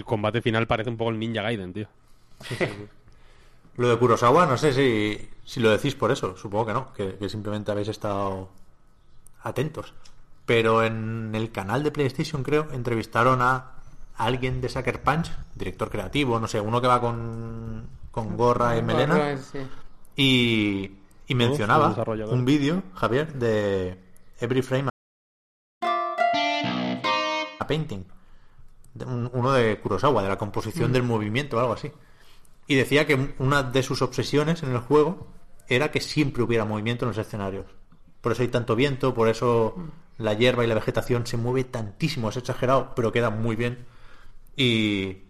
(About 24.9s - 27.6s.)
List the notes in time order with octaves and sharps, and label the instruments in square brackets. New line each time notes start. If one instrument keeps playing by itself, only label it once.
[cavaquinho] F4 E5 D6
E5 F5
[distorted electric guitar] D4
B1
[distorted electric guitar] D#4 [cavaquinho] C5 A#5 D6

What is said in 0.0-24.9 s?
combate final parece un poco el Ninja Gaiden, tío. Lo de Kurosawa, no sé si, si lo decís por eso, supongo que no, que, que simplemente habéis estado atentos. Pero en el canal de PlayStation, creo, entrevistaron a alguien de Sucker Punch, director creativo, no sé, uno que va con, con gorra y melena, Gorra, sí. y, y mencionaba un vídeo, Javier, de Every Frame